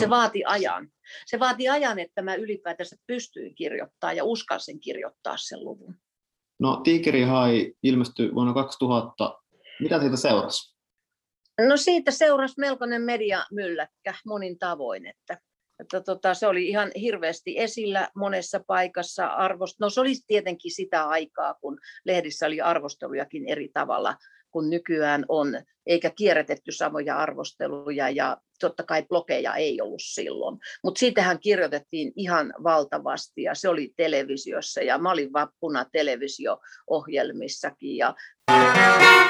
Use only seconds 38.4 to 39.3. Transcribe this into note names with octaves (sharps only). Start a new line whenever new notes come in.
B2
B3
F#3 A#3
F4 F#4 A#4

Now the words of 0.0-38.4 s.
Se vaati ajan. Se vaati ajan, että mä ylipäätänsä pystyin kirjoittamaan ja uskalsin kirjoittaa sen luvun. No Tiikeri Hai ilmestyi vuonna 2000. Mitä siitä seurasi? No siitä seurasi melkoinen mediamylläkkä monin tavoin, että, että tota, se oli ihan hirveästi esillä monessa paikassa. Arvost... No se oli tietenkin sitä aikaa, kun lehdissä oli arvostelujakin eri tavalla kuin nykyään on, eikä kierrätetty samoja arvosteluja ja totta kai blogeja ei ollut silloin. Mutta siitähän kirjoitettiin ihan valtavasti ja se oli televisiossa ja mä olin vappuna televisio-ohjelmissakin ja